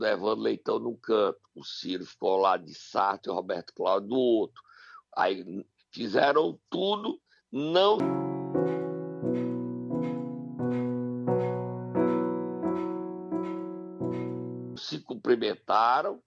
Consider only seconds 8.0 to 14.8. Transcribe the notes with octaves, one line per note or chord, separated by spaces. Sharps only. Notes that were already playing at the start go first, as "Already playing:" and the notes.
Already playing: C#3 F#3 E4
E3 C#4 F#4
B2 F#3 B3 E4
C#3 E3 B3 E4
B2 B3 F#4
B2 F#3 B3
F#3 B3 E4
F#3 E4
F#3 E4
B2 F#3 E4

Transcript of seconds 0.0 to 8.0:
do Evandro Leitão num canto, o Ciro ficou ao lado de Sarto e Roberto Cláudio do outro. Aí fizeram tudo, não